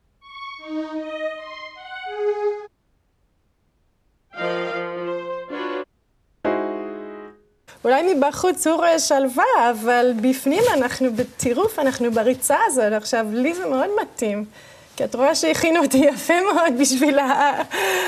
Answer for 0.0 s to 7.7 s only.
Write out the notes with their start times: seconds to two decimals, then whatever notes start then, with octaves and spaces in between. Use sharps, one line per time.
0.20 C#6
0.58 D#4
0.94 D#5
1.36 C6
1.75 F#5
2.05 G#4
4.35 F3 A#4 D5 D#5 F5 G5
4.72 F3
5.03 C5
5.51 D4 F4 F#4 B4 C#5
6.44 G#3 D#4 E4 F#4 G#4 C5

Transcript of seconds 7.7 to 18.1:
אולי מבחוץ הוא רואה שלווה, אבל בפנים אנחנו בטירוף, אנחנו בריצה הזאת. עכשיו, לי זה מאוד מתאים. כי את רואה שהכינו אותי יפה מאוד בשביל